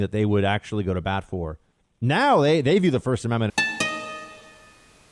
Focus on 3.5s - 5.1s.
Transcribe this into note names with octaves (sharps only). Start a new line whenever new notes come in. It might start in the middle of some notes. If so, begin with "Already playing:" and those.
A5
D#5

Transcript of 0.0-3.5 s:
that they would actually go to bat for. Now they, they view the First Amendment